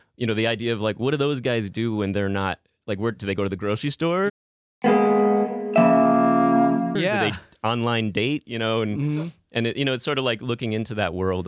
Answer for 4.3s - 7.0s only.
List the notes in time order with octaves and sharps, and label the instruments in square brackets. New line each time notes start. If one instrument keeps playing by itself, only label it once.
[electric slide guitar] G#3 A#3 B3
[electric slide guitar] C#3 F3 E5 [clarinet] A#3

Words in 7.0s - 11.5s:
Yeah. Do they online date? You know, and and it, you know it's sort of like looking into that world,